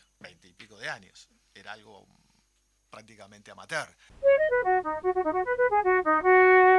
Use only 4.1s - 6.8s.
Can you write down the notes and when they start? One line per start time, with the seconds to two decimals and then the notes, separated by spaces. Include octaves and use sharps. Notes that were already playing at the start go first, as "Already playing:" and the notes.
4.24 C#5
4.38 D#5
4.51 B4
4.64 F#4
4.84 D#4
5.03 F#4
5.14 F#4
5.24 D#4
5.34 F#4
5.44 B4
5.57 B4
5.70 G#4
5.84 F#4
6.03 D#4
6.23 F#4